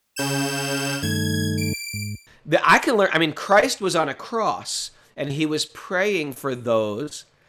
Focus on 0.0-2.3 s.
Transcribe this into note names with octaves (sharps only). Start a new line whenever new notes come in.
C#3 G6 E7
F6
G2 D#3 A3 G#6
D7
G#2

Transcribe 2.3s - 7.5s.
That I can learn I mean Christ was on a cross and he was praying for those